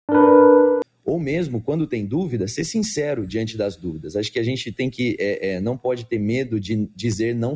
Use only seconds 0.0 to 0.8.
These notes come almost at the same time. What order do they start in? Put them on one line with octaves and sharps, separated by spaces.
D4 A#4 B4